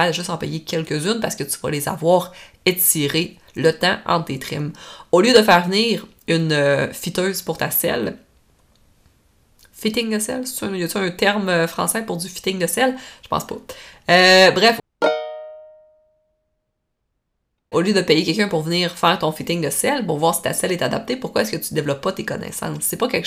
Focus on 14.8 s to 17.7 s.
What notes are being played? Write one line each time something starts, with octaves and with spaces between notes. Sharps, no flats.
A#4 D#5 F#5